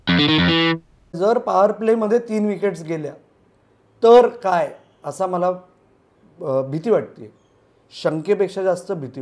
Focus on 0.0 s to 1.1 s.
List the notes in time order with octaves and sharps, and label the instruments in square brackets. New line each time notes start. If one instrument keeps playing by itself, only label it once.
[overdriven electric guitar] F2
D3
D#3
F2
E3